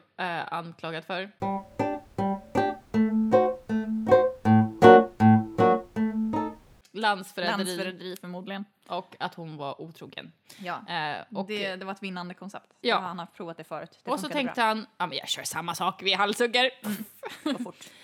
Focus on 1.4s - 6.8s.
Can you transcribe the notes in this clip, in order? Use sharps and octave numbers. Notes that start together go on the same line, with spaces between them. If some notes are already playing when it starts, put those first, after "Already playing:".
G3
D4 G4
G3
D4 G4
A3
D#4 F#4 C5
A3
D#4 F#4 C5
A2
F#3 A#3 D4 F#4
A2
F#3 A#3 D4 F#4
A3
D#4 A4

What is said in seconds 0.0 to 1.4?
eh, anklagad för?